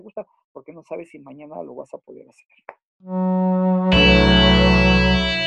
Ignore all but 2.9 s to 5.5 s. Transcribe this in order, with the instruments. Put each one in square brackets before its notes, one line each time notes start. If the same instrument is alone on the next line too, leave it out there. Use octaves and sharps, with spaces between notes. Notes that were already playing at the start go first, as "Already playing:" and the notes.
[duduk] F#3
[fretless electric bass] C2 D4 [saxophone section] A2 E3 [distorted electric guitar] E4